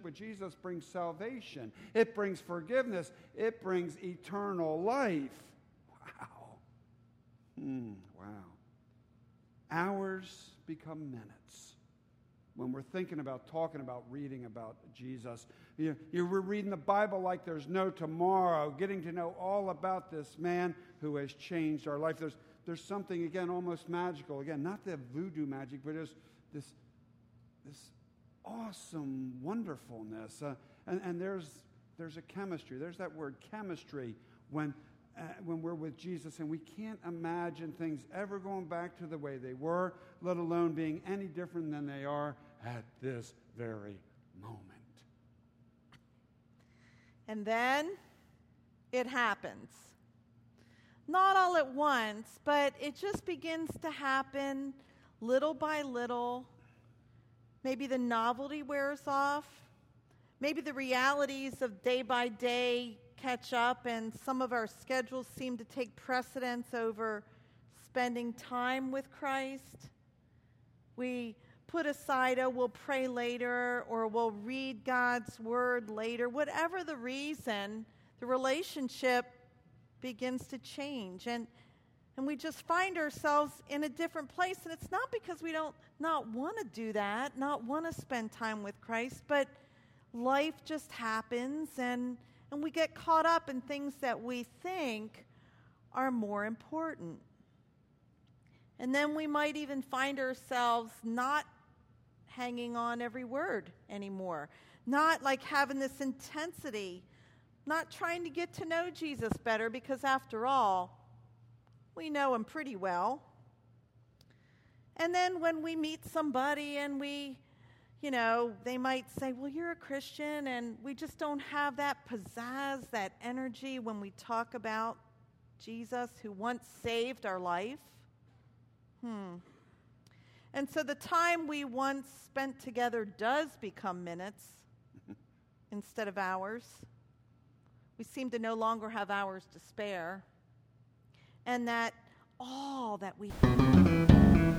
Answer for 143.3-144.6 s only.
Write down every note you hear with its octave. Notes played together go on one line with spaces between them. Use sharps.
B2
C3
F#2 F3
E3
F#1 C#2 F#2
E3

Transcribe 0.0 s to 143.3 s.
with Jesus brings salvation, it brings forgiveness, it brings eternal life. Wow. Mm, wow. Hours become minutes when we're thinking about talking about reading about Jesus. You, you are reading the Bible like there's no tomorrow, getting to know all about this man who has changed our life. There's there's something, again, almost magical. Again, not the voodoo magic, but there's this, this awesome wonderfulness. Uh, and, and there's, there's a chemistry. There's that word chemistry when, uh, when we're with Jesus, and we can't imagine things ever going back to the way they were, let alone being any different than they are at this very moment. And then it happens. Not all at once, but it just begins to happen little by little. Maybe the novelty wears off. Maybe the realities of day by day catch up, and some of our schedules seem to take precedence over spending time with Christ. We put aside, oh, we'll pray later, or we'll read God's word later. Whatever the reason, the relationship begins to change. And, and we just find ourselves in a different place. And it's not because we don't not want to do that, not want to spend time with Christ, but life just happens and, and we get caught up in things that we think are more important. And then we might even find ourselves not hanging on every word anymore, not like having this intensity not trying to get to know Jesus better because, after all, we know him pretty well. And then when we meet somebody and we, you know, they might say, Well, you're a Christian, and we just don't have that pizzazz, that energy when we talk about Jesus who once saved our life. Hmm. And so the time we once spent together does become minutes instead of hours we seem to no longer have hours to spare. And that all that we